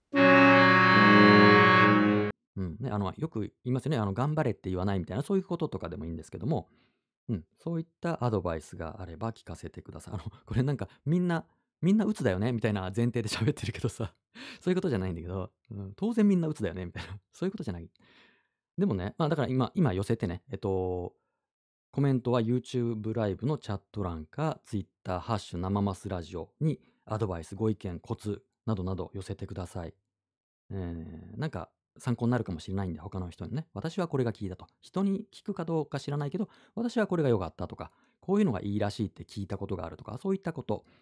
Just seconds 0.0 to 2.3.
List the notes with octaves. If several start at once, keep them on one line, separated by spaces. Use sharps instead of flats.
A#2 F#3 C#4 F#4
G#2
G#2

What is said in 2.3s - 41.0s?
うん、ね、あの、よく言いますよね。あの、頑張れって言わないみたいな、そういうこととかでもいいんですけども、うん、そういったアドバイスがあれば聞かせてください。あの、これなんかみんな、みんな鬱だよね？みたいな前提で喋ってるけどさ、そういうことじゃないんだけど、うん、当然みんな鬱だよね？みたいな、 そういうことじゃない。でもね、まあだから今、今寄せてね、えっと、コメントは YouTube ライブのチャット欄か Twitter、ハッシュ生マスラジオにアドバイス、ご意見、コツなどなど寄せてください。えー、なんか参考になるかもしれないんで、他の人にね。私はこれが聞いたと。人に聞くかどうか知らないけど、私はこれが良かったとか、こういうのがいいらしいって聞いたことがあるとか、そういったこと、